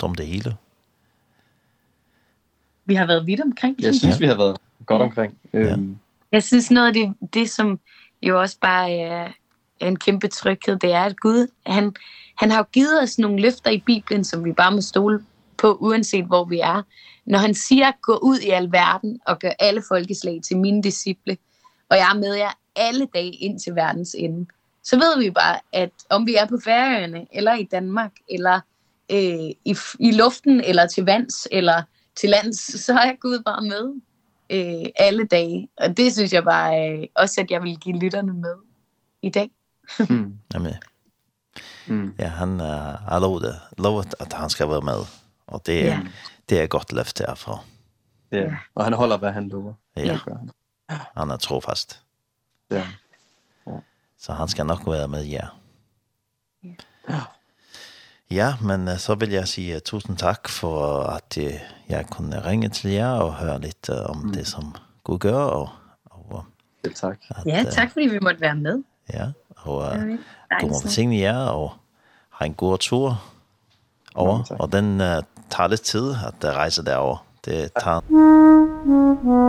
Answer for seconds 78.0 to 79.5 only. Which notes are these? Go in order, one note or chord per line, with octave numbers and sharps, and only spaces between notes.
D#4
C#4
B3